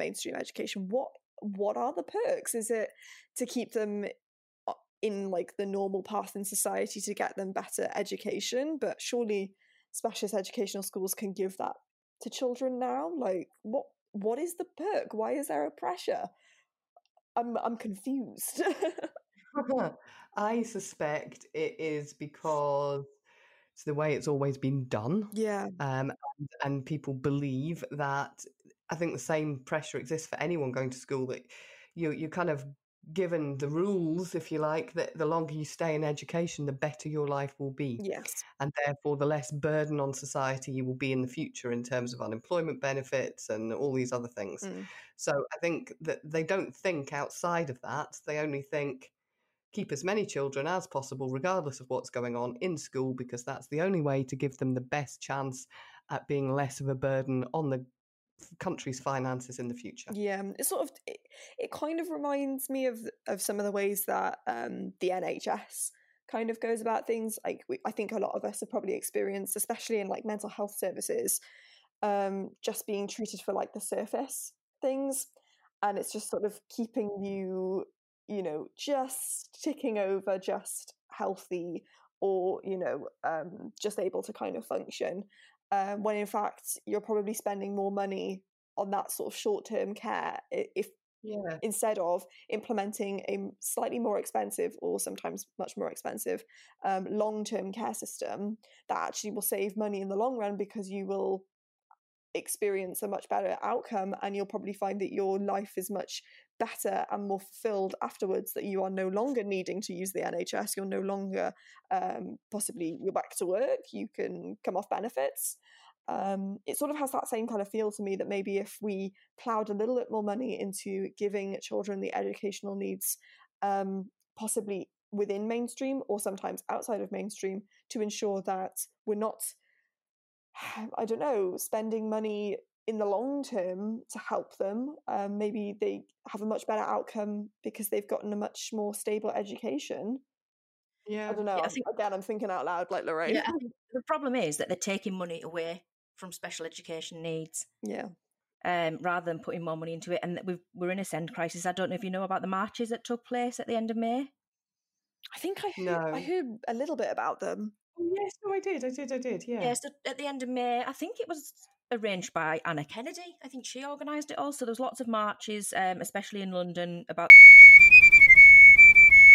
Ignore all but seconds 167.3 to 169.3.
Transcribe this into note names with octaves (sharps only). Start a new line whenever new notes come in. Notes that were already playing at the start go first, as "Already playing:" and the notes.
Already playing: C#7
D7
D#7
D7
D7
C#7
C7
C#7
D7
D7
C#7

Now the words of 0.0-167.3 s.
mainstream education. What what are the perks? Is it to keep them in like the normal path in society to get them better education but surely specialist educational schools can give that to children now? Like what what is the perk? Why is there a pressure? I'm i'm confused. I suspect it is because it's the way it's always been done. Yeah. Um, and, and people believe that i think the same pressure exists for anyone going to school that you you kind of given the rules, if you like, that the longer you stay in education, the better your life will be. Yes. And therefore, the less burden on society you will be in the future in terms of unemployment benefits and all these other things. Mm. So I think that they don't think outside of that. They only think keep as many children as possible, regardless of what's going on in school, because that's the only way to give them the best chance at being less of a burden on the country's finances in the future. Yeah, it sort of it, it kind of reminds me of of some of the ways that um, the NHS kind of goes about things. Like we, I think a lot of us have probably experienced, especially in like mental health services, um, just being treated for like the surface things, and it's just sort of keeping you, you know, just ticking over, just healthy or you know um, just able to kind of function um, when in fact you're probably spending more money on that sort of short term care if yeah. instead of implementing a slightly more expensive or sometimes much more expensive um, long term care system that actually will save money in the long run because you will experience a much better outcome and you'll probably find that your life is much better and more fulfilled afterwards that you are no longer needing to use the NHS you're no longer um, possibly you're back to work you can come off benefits. Um, it sort of has that same kind of feel to me that maybe if we ploughed a little bit more money into giving children the educational needs um, possibly within mainstream or sometimes outside of mainstream to ensure that we're not I don't know, spending money in the long term to help them. Um, maybe they have a much better outcome because they've gotten a much more stable education. Yeah, I don't know. Yeah, I think, Again, I'm thinking out loud, like Lorraine. Yeah, the problem is that they're taking money away from special education needs. Yeah. Um, rather than putting more money into it, and we are in a SEND crisis. I don't know if you know about the marches that took place at the end of May. I think I heard, No. I heard a little bit about them. Oh, yes, no, I did. I did. I did. Yeah. Yeah, so at the end of May, I think it was arranged by Anna Kennedy. I think she organised it all. So there's lots of marches, um, especially in London, about